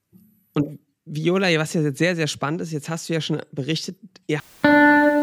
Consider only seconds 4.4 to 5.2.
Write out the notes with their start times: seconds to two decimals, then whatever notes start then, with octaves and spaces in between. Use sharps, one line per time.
4.64 D4